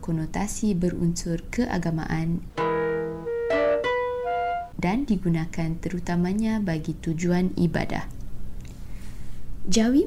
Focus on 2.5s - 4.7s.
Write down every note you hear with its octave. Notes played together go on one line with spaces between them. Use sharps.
E3 G#3 A#4
A#4
D4 E5
B4
F5